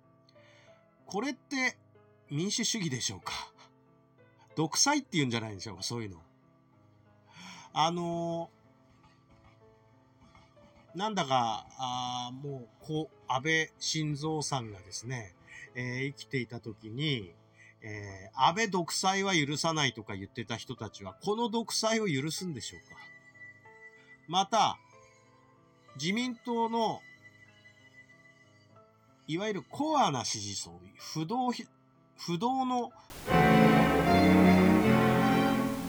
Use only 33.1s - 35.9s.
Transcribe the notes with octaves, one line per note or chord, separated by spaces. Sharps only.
D2 C#3 E3 A3 C4 F#5
F#2 D#3 F#3 A3 F5
F5
C3 F3 A3 C#4 F#5
G5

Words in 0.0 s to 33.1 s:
これって民主主義でしょうか？独裁って言うんじゃないんでしょうかそういうの。あのー、なんだか、あもう、こう、安倍晋三さんがですね、えー、生きていた時に、えー、安倍独裁は許さないとか言ってた人たちは、この独裁を許すんでしょうか？また、自民党の、いわゆるコアな支持層、不動、不動の